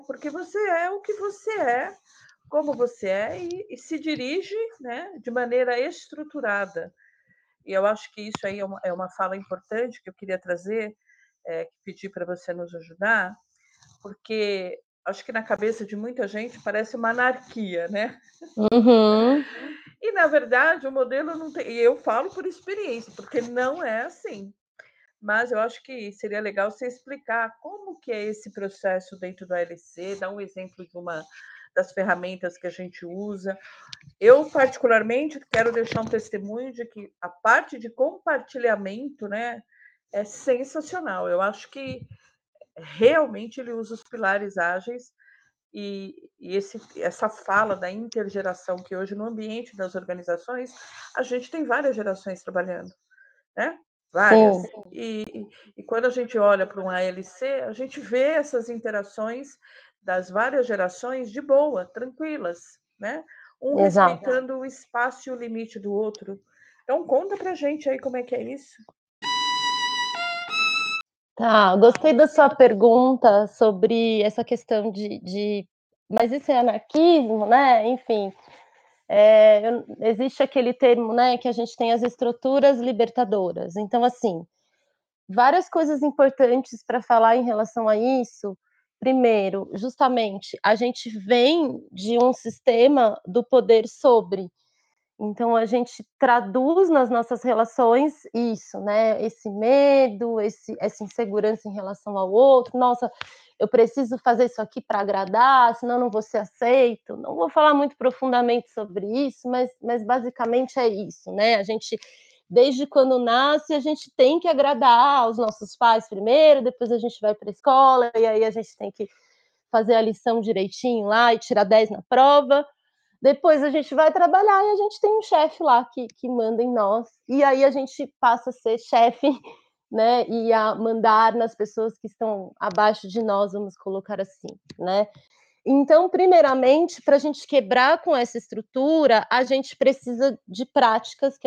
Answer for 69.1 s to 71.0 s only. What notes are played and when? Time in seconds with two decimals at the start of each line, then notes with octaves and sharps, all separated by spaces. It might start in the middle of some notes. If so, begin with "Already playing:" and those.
69.23 B5
70.17 F5
70.50 E6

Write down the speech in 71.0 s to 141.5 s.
Tá, gostei da sua pergunta sobre essa questão de, de mas isso é anarquismo, né? Enfim, é, existe aquele termo, né, que a gente tem as estruturas libertadoras. Então, assim, várias coisas importantes para falar em relação a isso. Primeiro, justamente, a gente vem de um sistema do poder sobre. Então a gente traduz nas nossas relações isso, né? Esse medo, esse, essa insegurança em relação ao outro. Nossa, eu preciso fazer isso aqui para agradar, senão não vou ser aceito. Não vou falar muito profundamente sobre isso, mas, mas basicamente é isso, né? A gente, desde quando nasce, a gente tem que agradar aos nossos pais primeiro, depois a gente vai para a escola, e aí a gente tem que fazer a lição direitinho lá e tirar 10 na prova. Depois a gente vai trabalhar e a gente tem um chefe lá que, que manda em nós, e aí a gente passa a ser chefe né, e a mandar nas pessoas que estão abaixo de nós, vamos colocar assim, né? Então, primeiramente, para a gente quebrar com essa estrutura, a gente precisa de práticas que